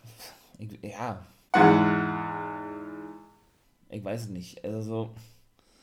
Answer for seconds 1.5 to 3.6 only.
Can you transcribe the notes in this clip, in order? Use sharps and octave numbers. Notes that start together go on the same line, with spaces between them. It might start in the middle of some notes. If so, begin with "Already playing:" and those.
E2 G#2 F#5